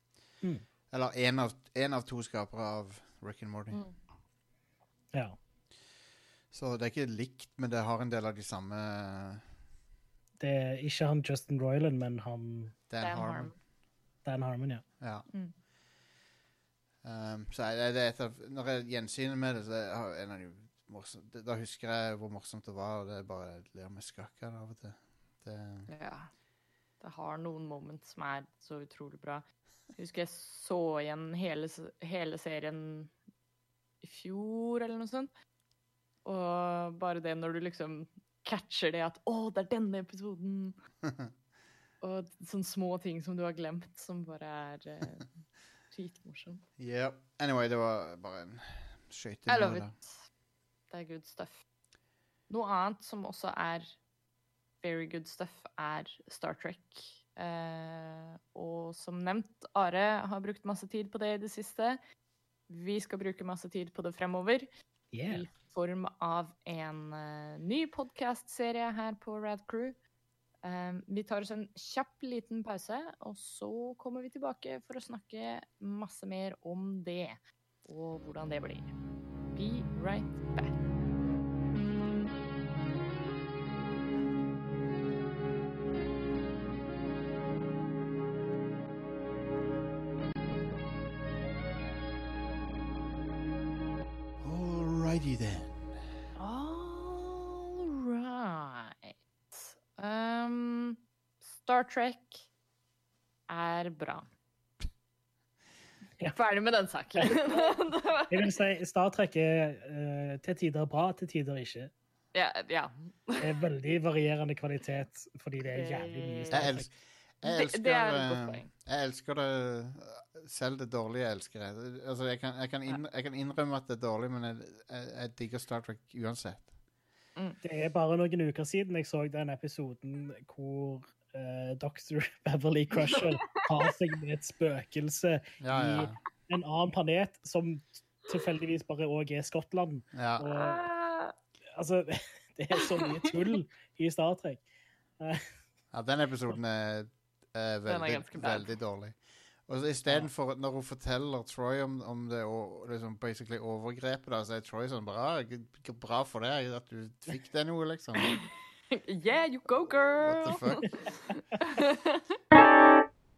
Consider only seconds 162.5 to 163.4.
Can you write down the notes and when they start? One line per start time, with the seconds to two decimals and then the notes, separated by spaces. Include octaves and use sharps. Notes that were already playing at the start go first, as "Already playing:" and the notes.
162.52 D#4
162.55 C#4
162.58 A4
162.61 G4
162.64 D5